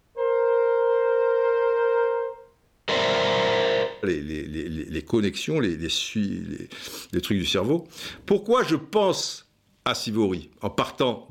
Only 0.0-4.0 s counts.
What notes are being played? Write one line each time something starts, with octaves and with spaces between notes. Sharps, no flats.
A#4 C5
A#4 C5 D5 E5 A#5